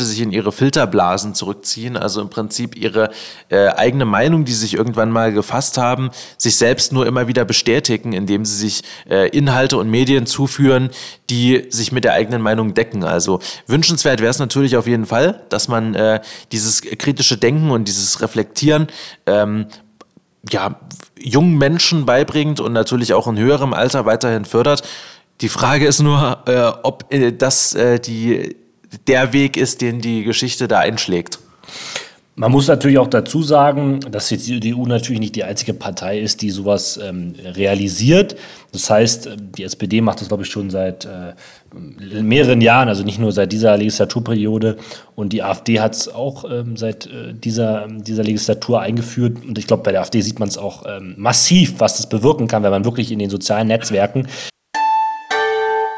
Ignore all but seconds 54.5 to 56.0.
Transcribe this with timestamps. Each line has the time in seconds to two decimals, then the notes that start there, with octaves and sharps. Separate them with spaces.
54.75 A5
55.31 A4 D5 G5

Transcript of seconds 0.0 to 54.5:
sich in ihre Filterblasen zurückziehen, also im Prinzip ihre äh, eigene Meinung, die sich irgendwann mal gefasst haben, sich selbst nur immer wieder bestätigen, indem sie sich äh, Inhalte und Medien zuführen, die sich mit der eigenen Meinung decken. Also wünschenswert wäre es natürlich auf jeden Fall, dass man äh, dieses kritische Denken und dieses Reflektieren ähm, ja, jungen Menschen beibringt und natürlich auch in höherem Alter weiterhin fördert. Die Frage ist nur, äh, ob äh, das äh, die, der Weg ist, den die Geschichte da einschlägt. Man muss natürlich auch dazu sagen, dass die CDU natürlich nicht die einzige Partei ist, die sowas ähm, realisiert. Das heißt, die SPD macht das, glaube ich, schon seit äh, mehreren Jahren, also nicht nur seit dieser Legislaturperiode. Und die AfD hat es auch ähm, seit äh, dieser, dieser Legislatur eingeführt. Und ich glaube, bei der AfD sieht man es auch ähm, massiv, was das bewirken kann, wenn man wirklich in den sozialen Netzwerken